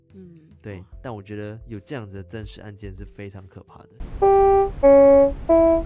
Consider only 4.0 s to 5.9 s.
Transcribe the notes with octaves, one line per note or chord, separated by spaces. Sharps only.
G4
C#4
E4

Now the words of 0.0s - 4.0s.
嗯，对。哦、但我觉得有这样子的真实案件是非常可怕的。